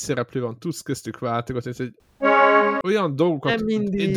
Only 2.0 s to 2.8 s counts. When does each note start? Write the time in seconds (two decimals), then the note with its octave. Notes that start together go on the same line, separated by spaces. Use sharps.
2.23 G#3 C#4 C#5